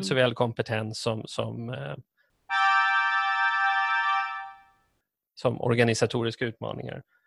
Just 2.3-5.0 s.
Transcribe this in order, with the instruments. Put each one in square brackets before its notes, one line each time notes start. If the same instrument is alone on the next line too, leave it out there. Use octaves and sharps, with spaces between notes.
[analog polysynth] G5 A#5 D6 E6 G6 A6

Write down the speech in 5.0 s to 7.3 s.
som organisatoriska utmaningar.